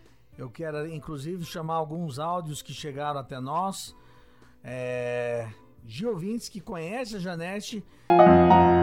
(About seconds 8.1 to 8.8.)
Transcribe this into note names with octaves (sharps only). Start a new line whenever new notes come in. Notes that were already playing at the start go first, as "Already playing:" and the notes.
Already playing: F3 F5 G#5
D#5 F#5
F2
F3 F#5 A#5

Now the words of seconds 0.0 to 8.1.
Eu quero inclusive chamar alguns áudios que chegaram até nós, é, de ouvintes que conhecem a Janete